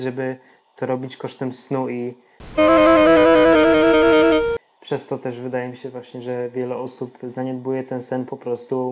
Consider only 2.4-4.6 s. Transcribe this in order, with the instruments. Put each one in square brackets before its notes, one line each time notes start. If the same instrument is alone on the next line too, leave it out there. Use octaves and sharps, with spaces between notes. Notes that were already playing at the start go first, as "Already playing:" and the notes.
[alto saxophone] D#4 [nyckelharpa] C5
[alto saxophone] E4
D#4
E4
D#4
[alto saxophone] E4 [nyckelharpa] B4
[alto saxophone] D#4
E4
D#4
E4
[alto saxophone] D#4 [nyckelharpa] A#4
[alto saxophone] E4
D#4
E4
D#4
E4
D#4
E4
D#4